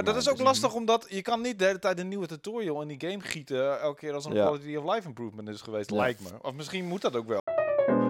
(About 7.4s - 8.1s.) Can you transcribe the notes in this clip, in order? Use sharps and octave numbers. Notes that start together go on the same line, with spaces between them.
E5
D#5
D5
C#5
B2 G#3 B3 D4 C5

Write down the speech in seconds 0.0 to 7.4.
dat is ook Dus- lastig omdat je kan niet de hele tijd een nieuwe tutorial in die game gieten elke keer als een Ja. quality of life improvement is geweest, Ja. lijkt me. Of misschien moet dat ook wel.